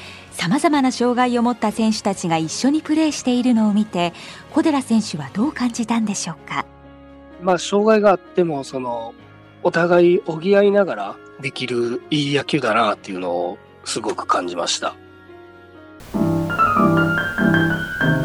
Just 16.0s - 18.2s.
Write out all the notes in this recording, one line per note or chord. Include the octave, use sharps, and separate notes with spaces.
G2 E3 G3
F6
E6
D#6
G2 E3 G3 D6
F6
G6
G2 E3 G3 G6
G6
F#6
C3 D#3 G6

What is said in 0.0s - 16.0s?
様々な障害を持った選手たちが一緒にプレーしているのを見て小寺選手はどう感じたんでしょうか？まあ、障害があっても、その、お互い補いながらできるいい野球だなっていうのをすごく感じました。